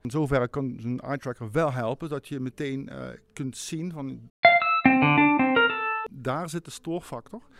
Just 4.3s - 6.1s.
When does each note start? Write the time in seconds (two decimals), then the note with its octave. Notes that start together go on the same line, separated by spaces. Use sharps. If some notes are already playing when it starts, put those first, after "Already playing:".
4.45 F5
4.62 E6
4.86 C4
5.02 D3
5.18 D4
5.39 C4
5.56 A#4
5.70 A4